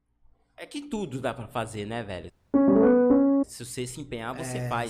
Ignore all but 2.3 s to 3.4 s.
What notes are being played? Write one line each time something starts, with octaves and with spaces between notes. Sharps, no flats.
C#4
G3
A3
B3
C#4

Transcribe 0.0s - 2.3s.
é que tudo dá pra fazer, né, velho?